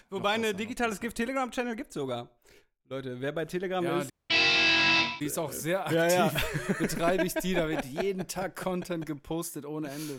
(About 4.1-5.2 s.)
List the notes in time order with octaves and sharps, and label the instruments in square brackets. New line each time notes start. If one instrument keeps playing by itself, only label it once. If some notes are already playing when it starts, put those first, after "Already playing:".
[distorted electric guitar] A#3 E4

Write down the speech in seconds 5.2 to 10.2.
die ist auch äh, sehr aktiv. Ja, ja. Betreibe ich die, da wird jeden Tag Content gepostet ohne Ende.